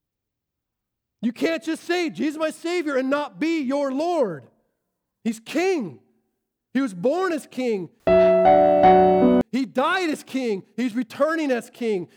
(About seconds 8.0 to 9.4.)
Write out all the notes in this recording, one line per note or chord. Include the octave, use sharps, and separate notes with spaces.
F#3 E5
D4 F#5
F#3 F#5
B3